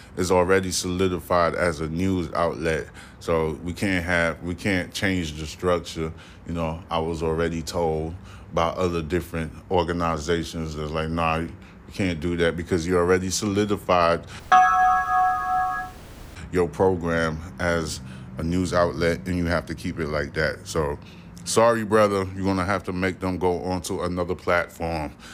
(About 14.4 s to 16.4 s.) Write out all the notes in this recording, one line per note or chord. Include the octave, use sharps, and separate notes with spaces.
F#5 C#6 D#6 E6 G#6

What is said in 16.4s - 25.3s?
your program as a news outlet and you have to keep it like that so sorry brother you're going to have to make them go onto another platform